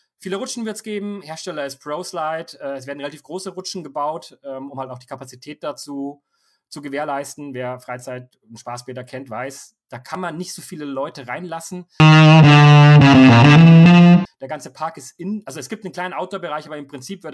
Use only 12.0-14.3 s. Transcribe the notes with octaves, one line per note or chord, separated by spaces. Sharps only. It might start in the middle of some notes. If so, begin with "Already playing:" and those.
Already playing: D#3
D3
C#3
C3
A#2
D3
E3
F3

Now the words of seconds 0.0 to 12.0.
Viele Rutschen wird es geben. Hersteller ist ProSlide. Äh, es werden relativ große Rutschen gebaut, ähm, um halt auch die Kapazität dazu zu gewährleisten. Wer Freizeit- und Spaßbäder kennt, weiß, da kann man nicht so viele Leute reinlassen.